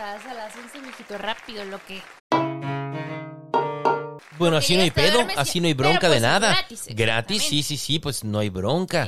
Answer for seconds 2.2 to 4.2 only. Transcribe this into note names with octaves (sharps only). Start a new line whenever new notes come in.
C#3 E4
C#3
D#3
D3 A#4
A#4